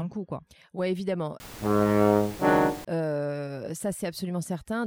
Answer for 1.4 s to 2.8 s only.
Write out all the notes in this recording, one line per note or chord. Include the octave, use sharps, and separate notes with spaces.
G#2
C#2 D#3 F#3 D4